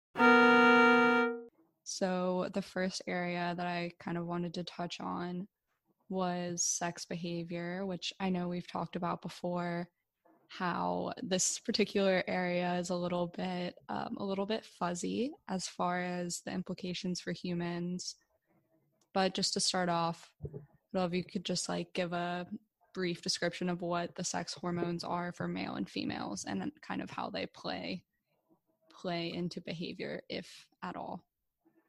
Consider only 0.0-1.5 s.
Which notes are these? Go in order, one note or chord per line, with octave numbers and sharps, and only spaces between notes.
B3 A#4